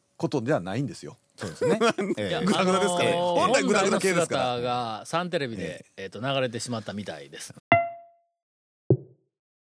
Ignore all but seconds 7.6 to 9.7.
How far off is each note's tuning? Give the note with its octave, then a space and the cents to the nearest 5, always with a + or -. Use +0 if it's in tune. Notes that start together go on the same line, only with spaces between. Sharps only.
F5 -35